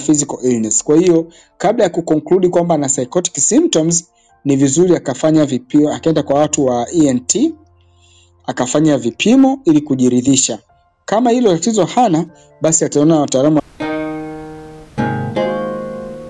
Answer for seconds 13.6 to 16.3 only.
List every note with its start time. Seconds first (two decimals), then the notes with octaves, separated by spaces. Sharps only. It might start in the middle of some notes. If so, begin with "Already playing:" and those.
13.80 D#3 D#4
14.98 G#2 C3 D#3 A#3 F4
15.36 G#3 F4 F#4 C5